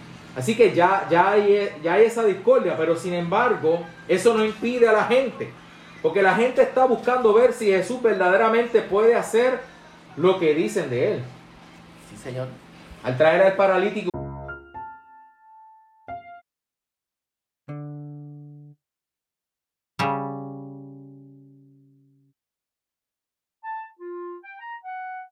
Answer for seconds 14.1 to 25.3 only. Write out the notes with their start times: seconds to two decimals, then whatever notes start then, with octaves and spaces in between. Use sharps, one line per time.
14.14 C#2
14.48 F6
14.74 A5
16.08 F5
17.69 D3
19.99 C#3 G3
23.64 A5
24.00 F4
24.43 G5
24.59 A#5
24.84 F#5